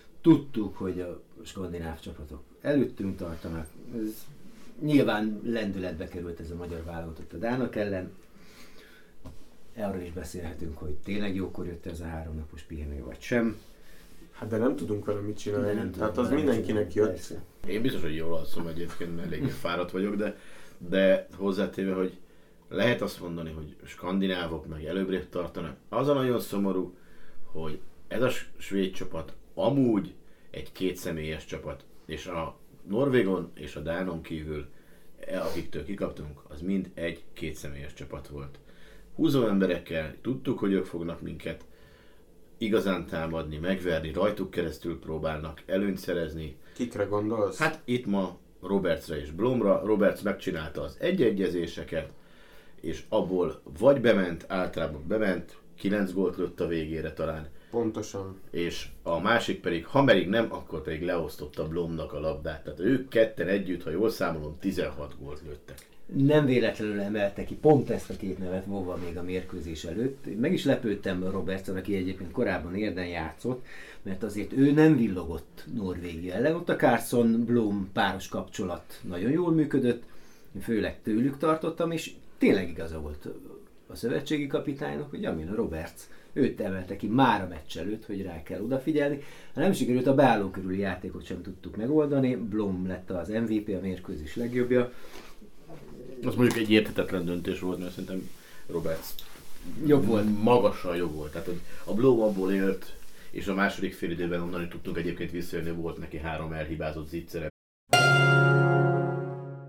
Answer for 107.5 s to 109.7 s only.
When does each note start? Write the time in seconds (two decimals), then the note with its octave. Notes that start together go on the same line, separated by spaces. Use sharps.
107.93 C#3 F3 F#4 F5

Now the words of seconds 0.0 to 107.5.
Tudtuk, hogy a skandináv csapatok előttünk tartanak. Ez nyilván lendületbe került ez a magyar válogatott a Dának ellen. Arról is beszélhetünk, hogy tényleg jókor jött ez a háromnapos pihenő, vagy sem. Hát de nem tudunk vele mit csinálni. De nem Tehát tudom, az nem mindenkinek tudom, jött. persze. Én biztos, hogy jól alszom egyébként, mert eléggé fáradt vagyok, de, de hozzátéve, hogy lehet azt mondani, hogy skandinávok meg előbbrébb tartanak. Az a nagyon szomorú, hogy ez a svéd csapat amúgy egy kétszemélyes csapat, és a Norvégon és a Dánon kívül, e, akiktől kikaptunk, az mind egy kétszemélyes csapat volt. Húzó emberekkel, tudtuk, hogy ők fognak minket igazán támadni, megverni, rajtuk keresztül próbálnak előnyt szerezni, Kikre gondolsz? Hát itt ma Robertsre és Blomra. Roberts megcsinálta az egyegyezéseket, és abból vagy bement, általában bement, 9 gólt lőtt a végére talán, Pontosan. és a másik pedig, ha pedig nem, akkor pedig leosztotta Blomnak a labdát. Tehát ők ketten együtt, ha jól számolom, 16 gólt lőttek. Nem véletlenül emelte ki pont ezt a két nevet Vova még a mérkőzés előtt. Én Meg is lepődtem Robertson, aki egyébként korábban érden játszott, mert azért ő nem villogott Norvégia ellen. Ott a Carson Blom páros kapcsolat nagyon jól működött, én főleg tőlük tartottam, és tényleg igaza volt a szövetségi kapitánynak, hogy Amin Roberts őt emelte ki már a meccs előtt, hogy rá kell odafigyelni. Ha nem sikerült, a beálló körüli játékot sem tudtuk megoldani. Blom lett az MVP, a mérkőzés legjobbja. Az mondjuk egy érthetetlen döntés volt, mert szerintem Roberts Jobb volt. Magasan jobb volt. Tehát hogy a Blom abból élt, és a második fél időben onnan is tudtunk egyébként visszajönni, volt neki három elhibázott zicsere,